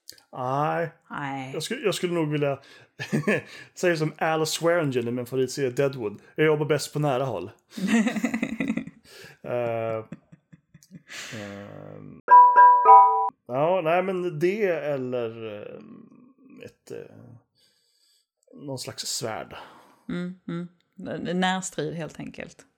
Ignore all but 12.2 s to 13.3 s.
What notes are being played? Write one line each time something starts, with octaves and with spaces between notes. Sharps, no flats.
B4 D5 B5
B4 D5 B5
A4 E5 G5 B5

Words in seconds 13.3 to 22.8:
ja, nej men det eller eh, ett... eh, någon slags svärd. N- Närstrid helt enkelt.